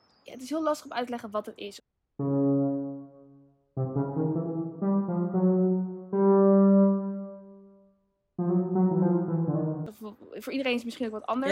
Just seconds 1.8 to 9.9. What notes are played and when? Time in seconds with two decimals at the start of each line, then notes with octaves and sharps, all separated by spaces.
2.19 C#3
3.77 C3
3.96 C#3
4.16 D#3
4.35 E3
4.82 G3
5.08 F3
5.34 F#3
6.13 G3
8.38 F3
8.49 F#3
8.75 F#3
8.91 E3
9.02 F3
9.28 E3
9.48 D3
9.55 D#3